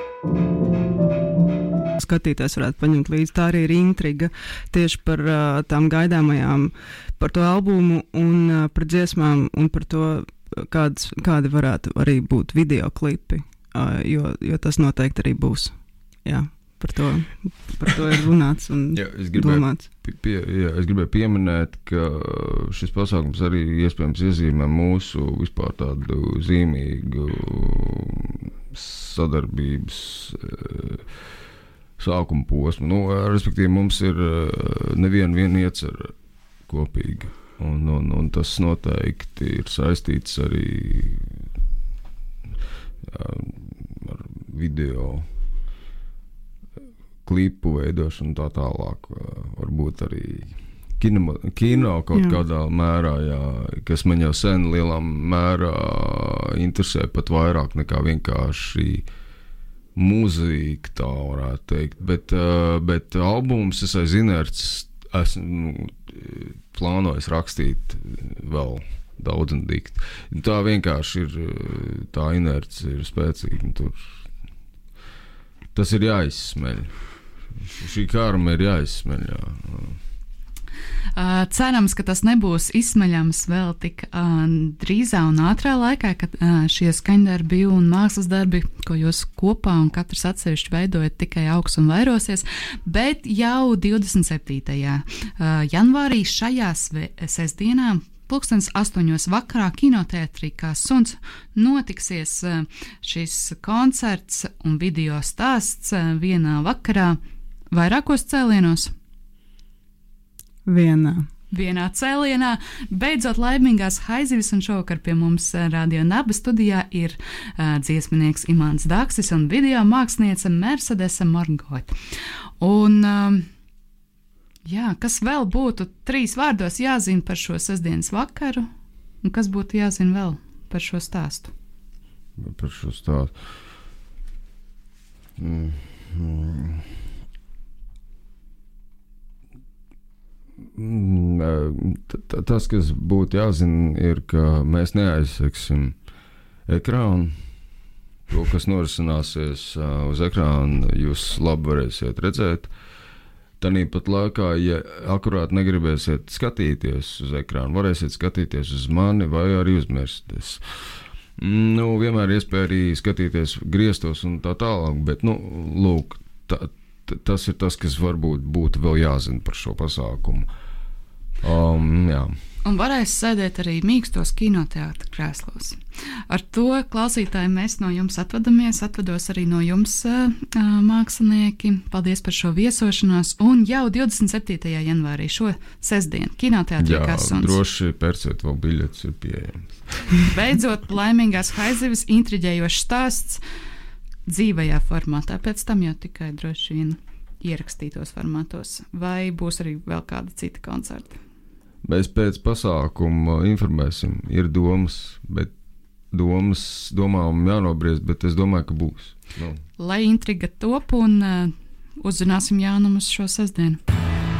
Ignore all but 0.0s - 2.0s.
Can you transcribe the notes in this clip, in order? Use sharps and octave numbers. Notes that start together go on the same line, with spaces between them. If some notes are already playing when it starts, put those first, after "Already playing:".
Already playing: B4
E1 D2 D3 F3
B1 A2 F3 C5
D2 C3 E3 D5
D2 D3 F3
C3 E3 E5